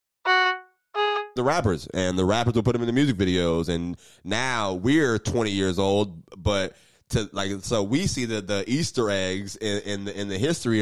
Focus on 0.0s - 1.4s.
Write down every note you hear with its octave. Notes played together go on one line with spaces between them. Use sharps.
F#4
G#4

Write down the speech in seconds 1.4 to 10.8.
the rappers, and the rappers would put him in the music videos. And now we're 20 years old, but to like so we see the the Easter eggs in, in the in the history